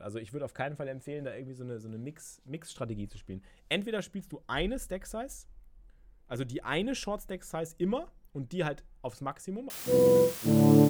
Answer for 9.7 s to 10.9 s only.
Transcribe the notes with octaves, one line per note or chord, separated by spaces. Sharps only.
C2 F2 B3 B4
A2 D3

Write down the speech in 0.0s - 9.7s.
Also ich würde auf keinen Fall empfehlen, da irgendwie so eine, so eine Mix-Strategie Mix zu spielen. Entweder spielst du eine Stack-Size, also die eine Short-Stack-Size immer und die halt aufs Maximum.